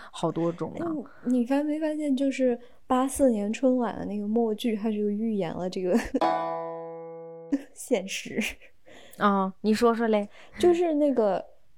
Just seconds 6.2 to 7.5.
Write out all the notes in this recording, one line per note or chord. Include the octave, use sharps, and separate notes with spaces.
E3 F#5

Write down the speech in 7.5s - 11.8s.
现实。啊、你说说嘞？就是那个，